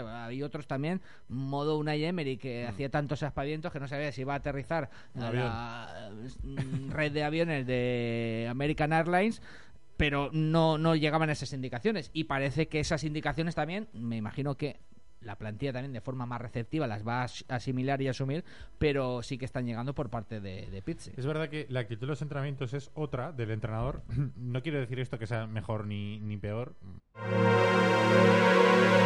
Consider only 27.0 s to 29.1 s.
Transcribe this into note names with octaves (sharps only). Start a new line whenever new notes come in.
A2 F#3 A#4 C5
B4 C#5